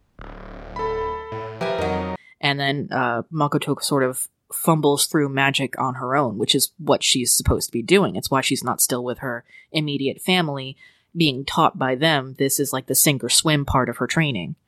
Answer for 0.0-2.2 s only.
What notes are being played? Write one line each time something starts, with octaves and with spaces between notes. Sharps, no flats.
D1
A4 B5
A2
F3 G4 A#4 B4 E5 G#5
F2 F#3 D#4 A#4 D#5